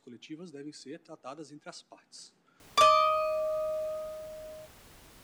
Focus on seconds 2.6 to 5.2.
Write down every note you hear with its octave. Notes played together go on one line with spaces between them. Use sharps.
D#5 D6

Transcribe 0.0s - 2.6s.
coletivas devem ser tratadas entre as partes,